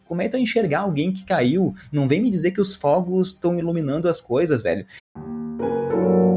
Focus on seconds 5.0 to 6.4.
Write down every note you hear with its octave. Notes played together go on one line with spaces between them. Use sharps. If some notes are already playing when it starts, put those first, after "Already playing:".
D#2
F#1 A#4 B4 G#5
G2 A#2 F#3 E4 A4 A#4